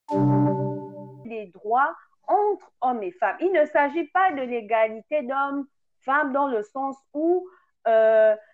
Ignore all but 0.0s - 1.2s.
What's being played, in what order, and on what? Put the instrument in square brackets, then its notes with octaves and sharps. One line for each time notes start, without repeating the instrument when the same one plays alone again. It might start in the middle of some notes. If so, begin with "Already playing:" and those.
[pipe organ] C3 G3 D4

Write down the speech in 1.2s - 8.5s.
des droits entre hommes et femmes. Il ne s'agit pas de l'égalité d'hommes-femmes dans le sens où euh,